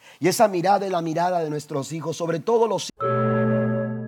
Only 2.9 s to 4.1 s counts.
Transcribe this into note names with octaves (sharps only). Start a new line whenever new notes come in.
B2 A3 G4 A4 C#5 E6